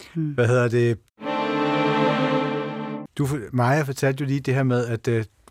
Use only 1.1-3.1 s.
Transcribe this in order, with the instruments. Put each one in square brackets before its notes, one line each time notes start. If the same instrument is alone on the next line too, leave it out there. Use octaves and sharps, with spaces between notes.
[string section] D3 D#3 A3 C4 D4